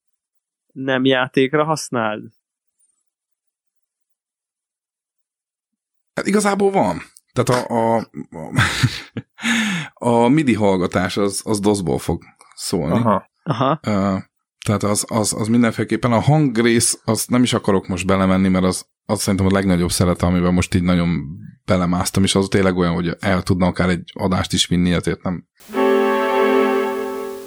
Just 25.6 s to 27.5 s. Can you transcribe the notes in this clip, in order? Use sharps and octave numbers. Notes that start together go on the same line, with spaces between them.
A3 C4 G4 A4 C#5